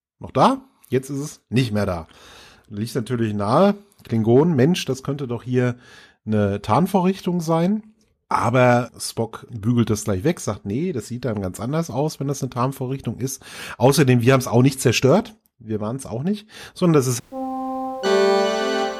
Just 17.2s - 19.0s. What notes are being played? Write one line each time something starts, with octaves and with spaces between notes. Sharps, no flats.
C4
G3 A3 G4 F#6
C4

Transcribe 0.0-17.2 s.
noch da, jetzt ist es nicht mehr da. Liegt natürlich nahe, Klingon, Mensch, das könnte doch hier eine Tarnvorrichtung sein. Aber Spock bügelt das gleich weg, sagt, nee, das sieht dann ganz anders aus, wenn das eine Tarnvorrichtung ist. Außerdem, wir haben es auch nicht zerstört wir waren es auch nicht, sondern das ist